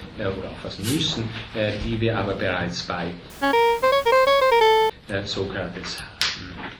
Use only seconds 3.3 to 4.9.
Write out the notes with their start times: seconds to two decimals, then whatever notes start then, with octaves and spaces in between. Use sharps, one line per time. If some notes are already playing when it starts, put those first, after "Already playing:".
3.42 C#4
3.53 A#4
3.83 C5
3.92 C#5
4.06 A#4
4.12 C5
4.27 C#5
4.41 C5
4.51 A#4
4.61 A4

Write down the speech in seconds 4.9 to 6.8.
äh, Sokrates haben.